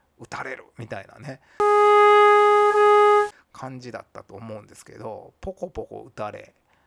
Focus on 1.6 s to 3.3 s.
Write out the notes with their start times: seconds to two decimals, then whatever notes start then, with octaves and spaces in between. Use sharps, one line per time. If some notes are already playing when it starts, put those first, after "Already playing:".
Already playing: G#4
2.73 G#4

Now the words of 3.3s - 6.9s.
感じだったと思うんですけどポコポコ打たれ